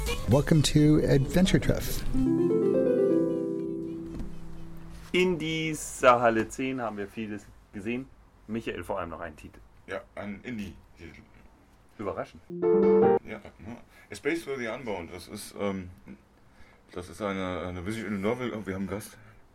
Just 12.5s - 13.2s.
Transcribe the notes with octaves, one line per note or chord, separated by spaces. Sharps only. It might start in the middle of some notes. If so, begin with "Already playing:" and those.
Already playing: F3
F4 A4
G3
F4 A4
A#2 G4 A#4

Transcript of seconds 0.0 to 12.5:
Welcome to Adventure Treff. in dieser Halle 10 haben wir vieles gesehen. Michael vor allem noch einen Titel. Ja, ein Indie-Titel. Überraschend.